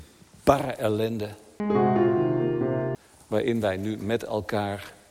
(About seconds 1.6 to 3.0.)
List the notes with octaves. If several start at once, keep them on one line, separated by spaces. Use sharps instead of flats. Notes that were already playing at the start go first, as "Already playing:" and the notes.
Already playing: G#3
G#4
C3 F#4
C3 F4
D#3
A#3
C3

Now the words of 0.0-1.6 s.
barre ellende